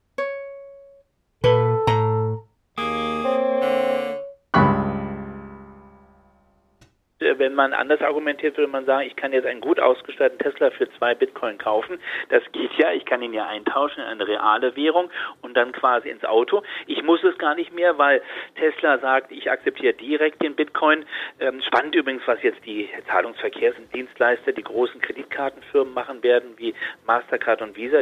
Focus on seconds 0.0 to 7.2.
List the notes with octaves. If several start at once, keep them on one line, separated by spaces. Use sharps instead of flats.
C#5
A#2 A4 B4
A2 A#5
D#2 A#3 G#4
C4 C#5
D3
C#2 G2 G3 B5 C#6 F#6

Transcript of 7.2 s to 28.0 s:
Äh, wenn man anders argumentiert, würde man sagen, ich kann jetzt einen gut ausgestatteten Tesla für zwei Bitcoin kaufen. Das geht ja. Ich kann ihn ja eintauschen in eine reale Währung und dann quasi ins Auto. Ich muss es gar nicht mehr, weil Tesla sagt, ich akzeptiere direkt den Bitcoin. Ähm, spannend übrigens, was jetzt die Zahlungsverkehrsdienstleister, die großen Kreditkartenfirmen machen werden, wie Mastercard und Visa.